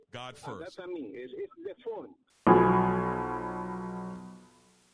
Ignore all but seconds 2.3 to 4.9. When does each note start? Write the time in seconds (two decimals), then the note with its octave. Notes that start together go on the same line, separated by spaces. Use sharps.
2.47 B1 B2 F3 G#5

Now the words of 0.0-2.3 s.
God And first. that's what I mean. It's, it's the form.